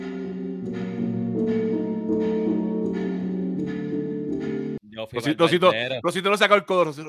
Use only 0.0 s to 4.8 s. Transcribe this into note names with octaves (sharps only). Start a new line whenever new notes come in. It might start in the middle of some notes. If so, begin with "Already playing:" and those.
Already playing: F#3 C4 G4
F#3 C4 G4
A#2 F#3 A#3
A#2 F#3 A#3
A3 D#4 A4
A3 D#4 A4
F#3 A3 D#4 A4
F#3 A3 D#4 A4
F#3 C4 D#4 G4
F#3 C4 D#4 G4
D3 A3 D#4 A4
D3 A3 D#4 A4
D3 A3 C4 G4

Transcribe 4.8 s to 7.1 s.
Rosito, Rosito, Rosito no sacó el codo,